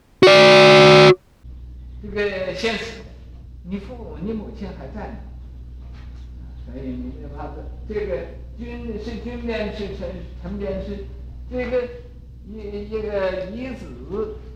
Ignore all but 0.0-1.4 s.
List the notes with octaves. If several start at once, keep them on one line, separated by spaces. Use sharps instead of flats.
F#4 D5